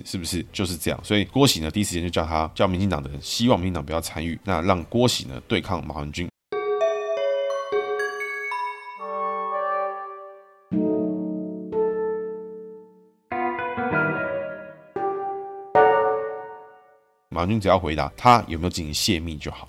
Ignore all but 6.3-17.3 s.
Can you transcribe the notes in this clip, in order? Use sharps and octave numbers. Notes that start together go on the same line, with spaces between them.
G#4
E5
C#5
C#6
G#4
G#6
C#7
B5
G3 A4 D5 C#6
G4 C#5 D5
F#3 A3 D#4
A4
B3 F4
B4
A#3 B3
D#3 G3 E4 B4 F6
C#5 D#5
G4
A4 C#5 D5 F#5 A#5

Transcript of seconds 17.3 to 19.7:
马文君只要回答他有没有进行泄密就好。